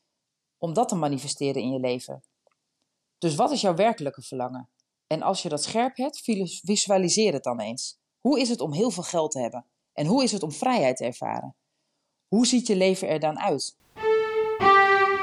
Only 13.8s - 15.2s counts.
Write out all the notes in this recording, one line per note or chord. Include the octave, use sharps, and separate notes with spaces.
A4
G4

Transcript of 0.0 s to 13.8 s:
Om dat te manifesteren in je leven. Dus wat is jouw werkelijke verlangen? En als je dat scherp hebt, visualiseer het dan eens. Hoe is het om heel veel geld te hebben? En hoe is het om vrijheid te ervaren? Hoe ziet je leven er dan uit?